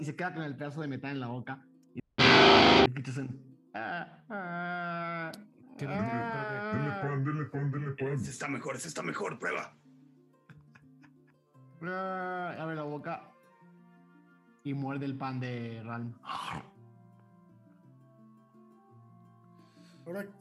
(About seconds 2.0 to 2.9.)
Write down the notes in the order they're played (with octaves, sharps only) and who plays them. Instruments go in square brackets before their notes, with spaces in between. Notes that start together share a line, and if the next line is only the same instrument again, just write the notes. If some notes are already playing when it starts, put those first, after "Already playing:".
[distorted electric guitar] D#2 C3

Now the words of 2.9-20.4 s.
escuchas un... ah, ah, Denle ah, pan, denle pan, denle pan. Ese está mejor, ese está mejor, prueba. ah, abre la boca y muerde el pan de Ralm. Ahora